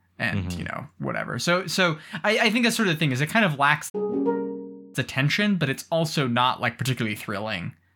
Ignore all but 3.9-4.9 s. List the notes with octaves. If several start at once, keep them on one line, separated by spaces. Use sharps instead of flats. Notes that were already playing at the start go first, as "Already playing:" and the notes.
G3 G#4
A#3 C#4 G4
G3 A#4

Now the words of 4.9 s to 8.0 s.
the tension, but it's also not like particularly thrilling,